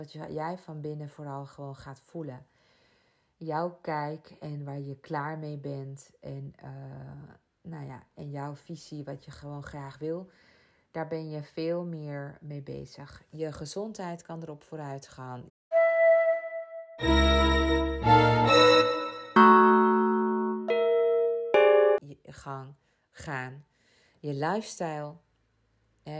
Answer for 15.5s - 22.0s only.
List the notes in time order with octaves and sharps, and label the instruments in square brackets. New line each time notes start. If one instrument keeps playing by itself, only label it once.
[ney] E5
[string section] C#2 E4 A#4 A#6
A#2 A#3 D#4 A4 F5
D#4 B4 C#5 E6 A#6
[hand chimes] A3 F#4 A#5 C#6 E6 F#6
A#4 E5
G4 G#4 C5 D5 G#5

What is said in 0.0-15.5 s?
wat jij van binnen vooral gewoon gaat voelen. Jouw kijk en waar je klaar mee bent. En, uh, nou ja, en jouw visie, wat je gewoon graag wil daar ben je veel meer mee bezig. Je gezondheid kan erop vooruit gaan.